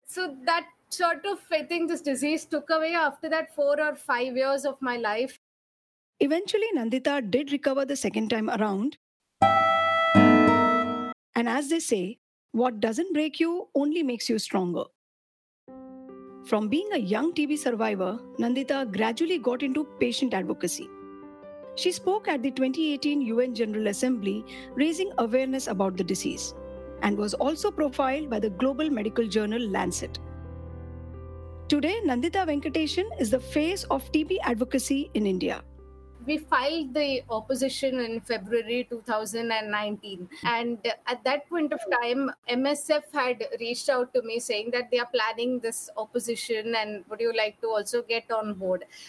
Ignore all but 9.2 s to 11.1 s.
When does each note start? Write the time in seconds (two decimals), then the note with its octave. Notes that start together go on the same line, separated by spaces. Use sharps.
9.42 E5 G5
10.15 A3 B3 D#4
10.47 A#4